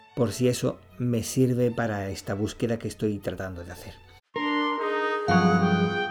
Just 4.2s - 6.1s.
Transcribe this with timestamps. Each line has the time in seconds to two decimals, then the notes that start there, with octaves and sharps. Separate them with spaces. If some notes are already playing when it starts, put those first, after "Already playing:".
4.36 D4 A#4 C6
4.80 D#4 G#4
5.28 G2 F3 F#3 F5 F#5
5.62 G5